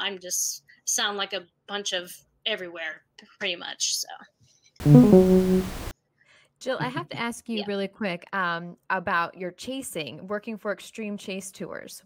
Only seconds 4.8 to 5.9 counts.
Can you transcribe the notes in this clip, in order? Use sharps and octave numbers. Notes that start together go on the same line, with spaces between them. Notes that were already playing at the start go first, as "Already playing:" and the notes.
D3
B3
G#3
F#3